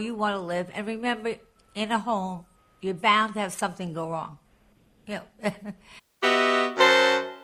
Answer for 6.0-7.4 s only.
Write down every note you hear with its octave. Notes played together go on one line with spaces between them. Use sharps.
B3 F#4 G4 D#5 E5
F#2 F#3 C5 A5 C6